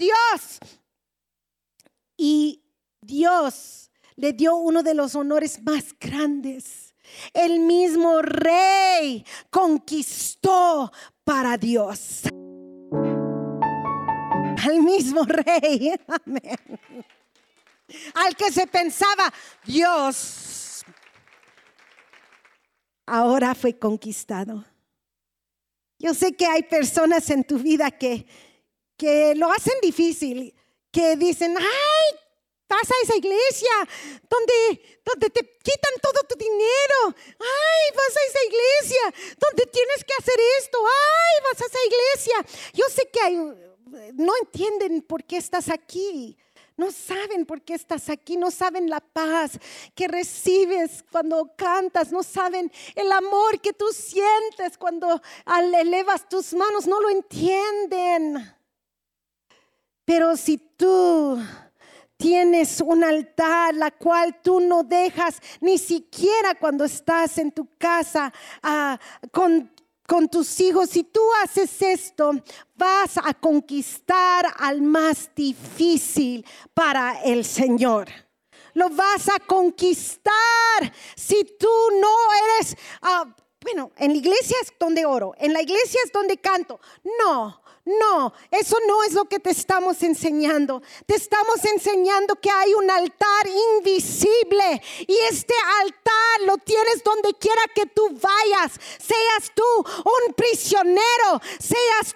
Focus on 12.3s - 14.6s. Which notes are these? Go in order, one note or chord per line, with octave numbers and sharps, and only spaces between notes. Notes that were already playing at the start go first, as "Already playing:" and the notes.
Already playing: F#3 C#4
D3 A3 C#4 E4
A5
C#6
A5
D3 G3 C#4 A5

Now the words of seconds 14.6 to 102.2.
al mismo rey. Amén. Al que se pensaba, Dios, ahora fue conquistado. Yo sé que hay personas en tu vida que, que lo hacen difícil, que dicen, ay, Vas a esa iglesia donde, donde te quitan todo tu dinero. Ay, vas a esa iglesia donde tienes que hacer esto. Ay, vas a esa iglesia. Yo sé que hay, no entienden por qué estás aquí. No saben por qué estás aquí, no saben la paz que recibes cuando cantas, no saben el amor que tú sientes cuando elevas tus manos, no lo entienden. Pero si tú tienes un altar, la cual tú no dejas ni siquiera cuando estás en tu casa ah, con, tus hijos. Si tú haces esto, vas a conquistar al más difícil para el Señor lo vas a conquistar si tú no eres, ah, bueno, en la iglesia es donde oro, en la iglesia es donde canto. No, no, eso no es lo que te estamos enseñando. Te estamos enseñando que hay un altar invisible y este altar tienes donde quiera que tú vayas. Seas tú un prisionero, seas